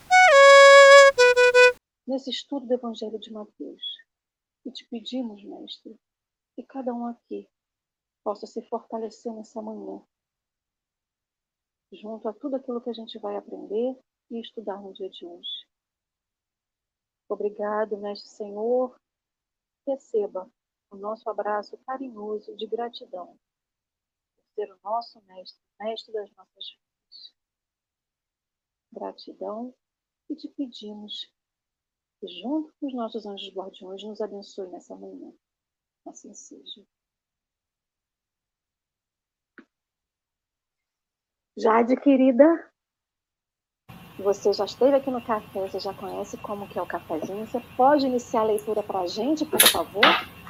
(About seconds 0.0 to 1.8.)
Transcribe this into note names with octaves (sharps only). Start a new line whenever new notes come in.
F#5
D#5
C#5
B4
B4
B4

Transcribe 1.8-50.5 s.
nesse estudo do Evangelho de Mateus. E te pedimos, Mestre, que cada um aqui possa se fortalecer nessa manhã junto a tudo aquilo que a gente vai aprender e estudar no dia de hoje. Obrigado, Mestre Senhor. Receba o nosso abraço carinhoso de gratidão por ser o nosso Mestre, Mestre das nossas vidas. Gratidão e te pedimos que, junto com os nossos anjos guardiões, nos abençoe nessa manhã. Assim seja. Jade, querida, você já esteve aqui no café, você já conhece como que é o cafezinho. Você pode iniciar a leitura para a gente, por favor?